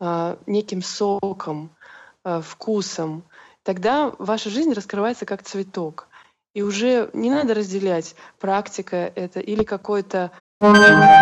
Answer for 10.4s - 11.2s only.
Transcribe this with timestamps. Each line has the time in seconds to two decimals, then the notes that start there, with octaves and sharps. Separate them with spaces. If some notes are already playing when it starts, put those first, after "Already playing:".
10.63 G#3
10.74 G6
10.88 D#3
11.01 G5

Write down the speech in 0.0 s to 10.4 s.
неким соком, вкусом. Тогда ваша жизнь раскрывается как цветок. И уже не надо разделять, практика это или какое-то,